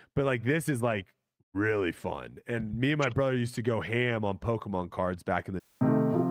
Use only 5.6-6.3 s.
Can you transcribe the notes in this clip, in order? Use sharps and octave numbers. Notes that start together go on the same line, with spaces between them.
C3 D#3 A3
C3 F3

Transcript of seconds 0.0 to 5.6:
but like this is like really fun. And me and my brother used to go ham on Pokemon cards back in the